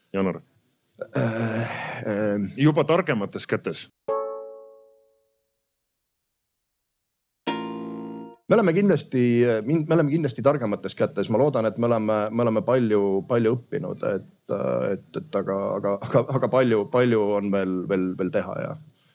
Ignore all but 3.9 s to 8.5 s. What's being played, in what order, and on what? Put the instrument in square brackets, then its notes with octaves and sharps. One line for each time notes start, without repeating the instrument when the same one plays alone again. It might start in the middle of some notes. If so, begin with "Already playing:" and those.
[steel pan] A4 C#5
[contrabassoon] A1 [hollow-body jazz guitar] F4 A#4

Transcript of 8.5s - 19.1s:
me oleme kindlasti, me oleme kindlasti targemates kätes, ma loodan, et me oleme, me oleme palju, palju õppinud, et, et, et aga, aga, aga, aga palju, palju on veel, veel, veel teha ja